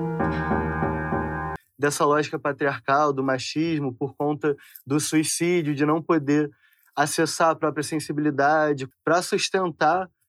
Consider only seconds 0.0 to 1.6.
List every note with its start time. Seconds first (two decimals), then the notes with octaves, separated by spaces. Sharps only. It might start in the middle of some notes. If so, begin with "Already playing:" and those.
Already playing: E3 A#4
0.20 D#2
0.51 D#2
0.82 D#2
1.12 D#2